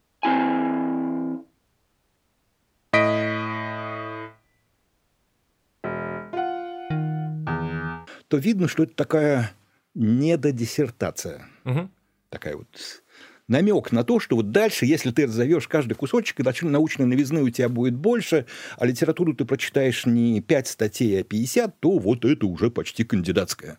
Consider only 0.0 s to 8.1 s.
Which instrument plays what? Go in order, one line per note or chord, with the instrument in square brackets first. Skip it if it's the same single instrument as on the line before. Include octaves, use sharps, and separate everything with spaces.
[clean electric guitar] E3 C4 E4 G#5
[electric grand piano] A2 D#5 B6 D7
[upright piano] E1
F4 F#5
[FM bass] D#3
[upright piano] E2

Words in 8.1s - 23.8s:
то видно, что это такая недодиссертация. Угу. Такая вот намек на то, что вот дальше, если ты разовьешь каждый кусочек, и научной новизны у тебя будет больше, а литературу ты прочитаешь не 5 статей, а 50, то вот это уже почти кандидатская.